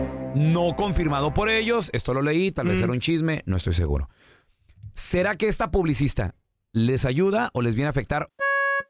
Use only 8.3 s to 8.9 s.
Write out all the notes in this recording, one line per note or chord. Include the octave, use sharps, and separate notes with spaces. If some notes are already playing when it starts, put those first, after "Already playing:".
C#5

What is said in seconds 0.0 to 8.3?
No confirmado por ellos, esto lo leí, tal vez Mm. era un chisme, no estoy seguro. ¿Será que esta publicista les ayuda o les viene a afectar?